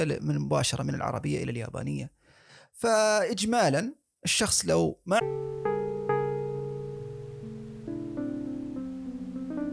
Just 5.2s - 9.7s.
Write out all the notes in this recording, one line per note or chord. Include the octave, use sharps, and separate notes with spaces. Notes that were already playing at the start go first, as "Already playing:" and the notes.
C#3 G4 A4
G3 G#4 A#4
C#3 G#4 A#4
C#3
A#2
A3
A#2 D4 E4
C4 D4
C2
C4
F#3 C4
B3
F#3
C4
D#4
D4